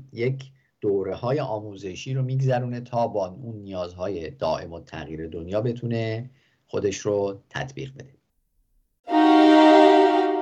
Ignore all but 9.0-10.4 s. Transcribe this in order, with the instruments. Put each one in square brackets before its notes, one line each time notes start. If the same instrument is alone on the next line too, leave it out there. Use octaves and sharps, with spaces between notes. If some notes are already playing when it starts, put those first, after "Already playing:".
[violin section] D#4 F#4 G4 F5